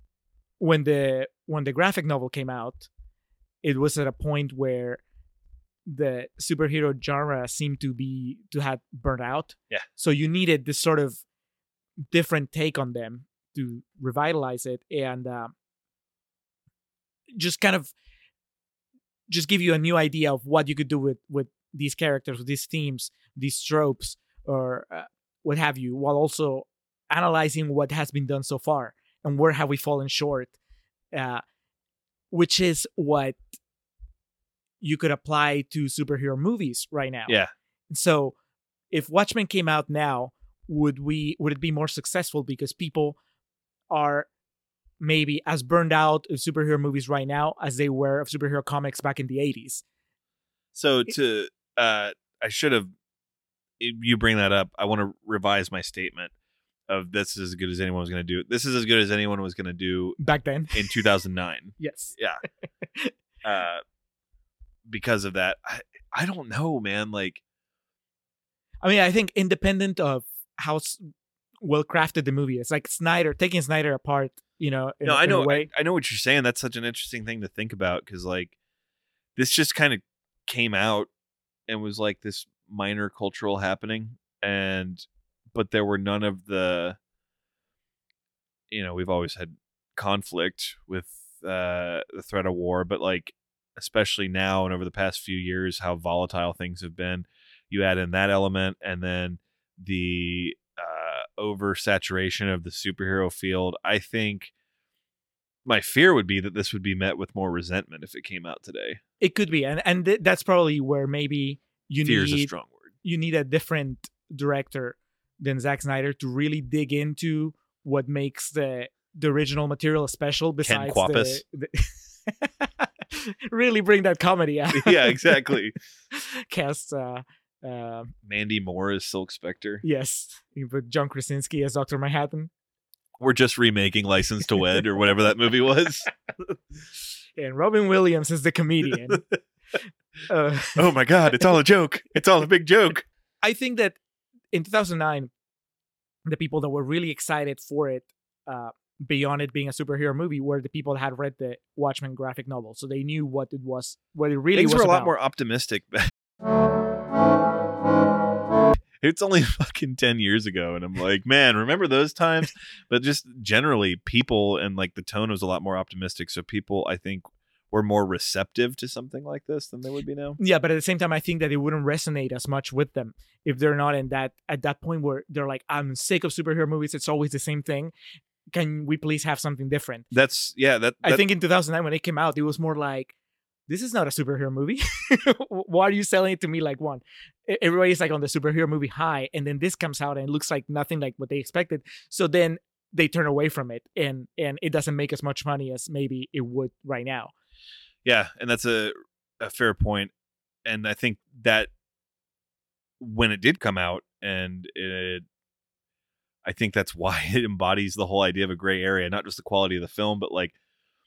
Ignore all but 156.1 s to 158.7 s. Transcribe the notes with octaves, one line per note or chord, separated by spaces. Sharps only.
D2 D3 F#3 A3
G#2 E3 A3 C#4
G#2 E3 G#3 C#4
F#2 D3 A3 E4